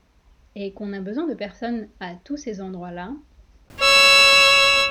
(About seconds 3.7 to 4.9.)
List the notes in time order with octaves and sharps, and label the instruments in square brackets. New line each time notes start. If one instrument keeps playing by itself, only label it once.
[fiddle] C#5 E6